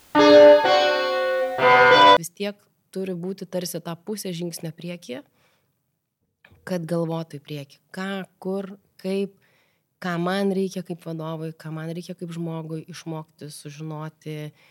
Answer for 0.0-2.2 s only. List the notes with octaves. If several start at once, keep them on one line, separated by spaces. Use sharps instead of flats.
D4 G#4
C4 F#4
C3 B3
G2 B4